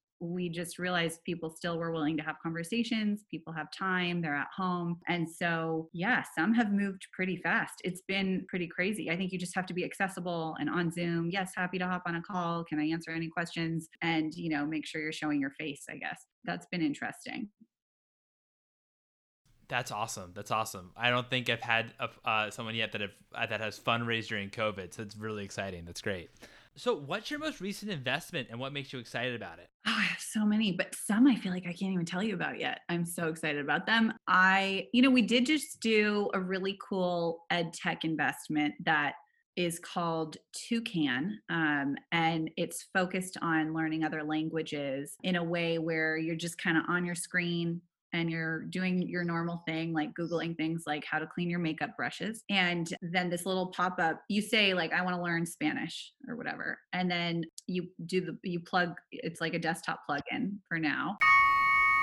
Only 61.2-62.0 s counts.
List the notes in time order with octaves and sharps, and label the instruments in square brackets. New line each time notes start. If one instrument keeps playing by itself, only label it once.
[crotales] C#6 D#6 A#6 C#7